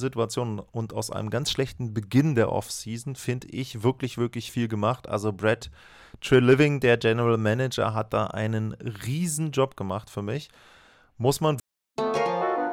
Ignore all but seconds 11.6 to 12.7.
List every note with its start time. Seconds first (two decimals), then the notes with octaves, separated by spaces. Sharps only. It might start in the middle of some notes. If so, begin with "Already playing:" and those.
11.98 F2 A3 B3
12.14 A#3 A#4 C#5 F5 G#5
12.26 F3 F4
12.40 D#4 F#4 A4
12.56 B3 D4